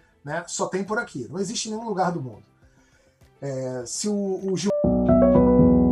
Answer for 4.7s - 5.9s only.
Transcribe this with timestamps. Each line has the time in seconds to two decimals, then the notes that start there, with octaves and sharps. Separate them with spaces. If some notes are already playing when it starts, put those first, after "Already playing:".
Already playing: D5
4.84 B1
5.09 B1 E5
5.22 C#5
5.34 B1 B4
5.46 B4
5.59 E2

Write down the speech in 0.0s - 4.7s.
né, só tem por aqui, não existe em nenhum lugar do mundo. É, se o, o,